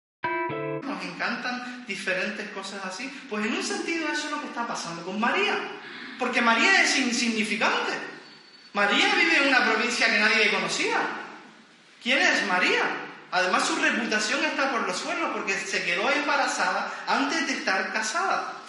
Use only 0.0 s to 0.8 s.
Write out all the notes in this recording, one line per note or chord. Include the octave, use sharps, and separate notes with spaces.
E4 F4 B5 G6
D3 E4 A4 C5 E5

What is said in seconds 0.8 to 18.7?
Nos encantan diferentes cosas así. Pues en un sentido eso es lo que está pasando con María. Porque María es insignificante. María vive en una provincia que nadie conocía. ¿Quién es María? Además su reputación está por los suelos porque se quedó embarazada antes de estar casada.